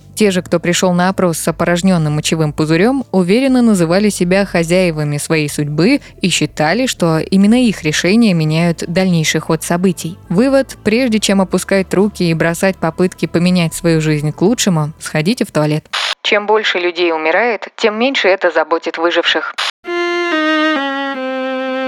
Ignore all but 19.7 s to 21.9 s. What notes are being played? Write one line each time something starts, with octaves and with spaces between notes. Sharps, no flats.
F4
D#4
C#4
C4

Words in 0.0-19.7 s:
Те же, кто пришел на опрос с опорожненным мочевым пузырем, уверенно называли себя хозяевами своей судьбы и считали, что именно их решения меняют дальнейший ход событий. Вывод– прежде чем опускать руки и бросать попытки поменять свою жизнь к лучшему, сходите в туалет. Чем больше людей умирает, тем меньше это заботит выживших.